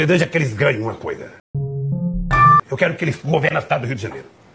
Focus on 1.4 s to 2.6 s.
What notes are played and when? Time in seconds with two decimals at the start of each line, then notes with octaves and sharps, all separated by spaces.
1.55 C#3
1.92 F3
2.14 D#1
2.31 C3 D6 A6
2.44 D#3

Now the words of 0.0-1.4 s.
desejo é que eles ganhem uma coisa.